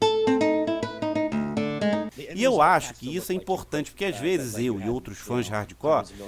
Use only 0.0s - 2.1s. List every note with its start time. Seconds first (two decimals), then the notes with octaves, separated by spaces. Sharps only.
0.02 A4
0.27 C4
0.41 D#4
0.67 E4
0.83 B4
1.02 D#4
1.15 D#4
1.32 D2
1.57 D3
1.81 G#3
1.93 D#4